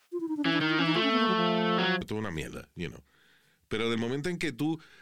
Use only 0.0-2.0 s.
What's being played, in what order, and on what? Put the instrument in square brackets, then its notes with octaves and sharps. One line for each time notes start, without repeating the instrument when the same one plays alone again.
[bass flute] F4
E4
D#4
D4
[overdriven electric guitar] E3 [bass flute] C#4
[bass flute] D4
[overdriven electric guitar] D#3 [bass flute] D#4
[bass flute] E4
[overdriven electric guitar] E3 [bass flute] C#4
[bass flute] D#4
[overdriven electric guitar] A3 [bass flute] F4
[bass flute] C#4
B3
A#3
F#3
F3
[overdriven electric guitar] F#3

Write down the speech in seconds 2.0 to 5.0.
esto es una mierda, you know. Pero del momento en que tú